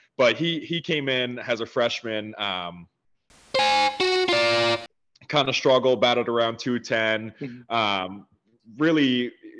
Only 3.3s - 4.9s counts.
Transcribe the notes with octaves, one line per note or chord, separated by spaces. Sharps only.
C5 G#5
F#4
F4 D5